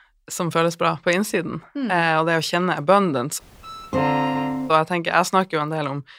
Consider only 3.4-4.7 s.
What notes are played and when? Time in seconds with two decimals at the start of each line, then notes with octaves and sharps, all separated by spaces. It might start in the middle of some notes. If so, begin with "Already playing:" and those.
3.64 E6
3.93 D3 C4 F4 C5 A#5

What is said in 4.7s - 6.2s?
Og jeg tenker, jeg snakker jo en del om